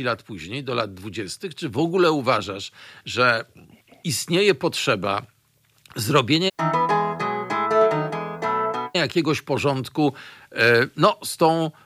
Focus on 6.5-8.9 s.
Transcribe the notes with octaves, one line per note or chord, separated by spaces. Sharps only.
D#3 E3 D#4
B3 B4
E2 G#3 G#4
B2 F#3 G#3 G#4
A2 G#3 G#4
A3 A4
F#3
D#3 D#4
E2 G#3
B2 F#3 A3
B2 B3